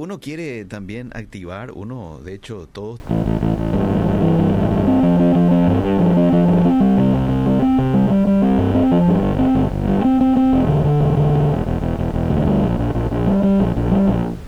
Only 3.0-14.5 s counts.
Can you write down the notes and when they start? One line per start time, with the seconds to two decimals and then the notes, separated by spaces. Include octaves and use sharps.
3.09 A1
3.26 A1
3.41 A1
3.57 A1
3.73 G2
3.90 A1
4.06 G2
4.22 E3
4.39 G2
4.54 A1
4.71 G2
4.87 C4
5.03 F3
5.19 C4
5.35 F3
5.51 C4
5.67 G2
5.84 G2
6.00 F3
6.16 C4
6.33 F3
6.48 G2
6.65 C4
6.80 G3
6.98 C3
7.13 C2
7.29 C3
7.46 G3
7.62 C4
7.78 C3
7.94 G3
8.10 G3
8.27 G3
8.42 C4
8.58 G2
8.75 C4
8.91 F3
9.08 G2
9.23 G1
9.39 C4
9.55 G1
9.71 G1
9.88 G2
10.04 C4
10.21 C4
10.37 C4
10.53 E1
10.68 D3
10.84 D3
11.00 E1
11.17 D3
11.33 E1
11.49 E1
11.66 E1
11.81 E1
11.98 E1
12.14 E1
12.30 D2
12.46 G3
12.62 A#1
12.79 A#1
12.95 A#1
13.11 A#1
13.27 G3
13.43 G3
13.60 A#1
13.76 A#1
13.91 G3
14.07 A#1